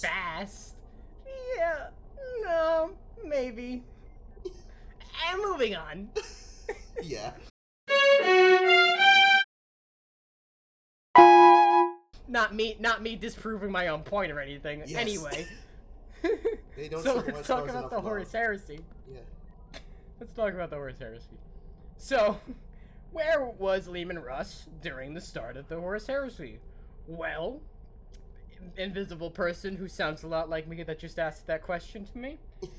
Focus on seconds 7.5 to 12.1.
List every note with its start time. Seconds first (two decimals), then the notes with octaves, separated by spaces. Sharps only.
7.89 C#5
8.22 F#4
8.67 F5
8.99 G5
11.15 F4 G#5 B5